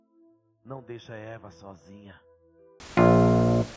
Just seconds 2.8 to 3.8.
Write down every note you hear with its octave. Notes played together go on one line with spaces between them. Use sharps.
A#1 F4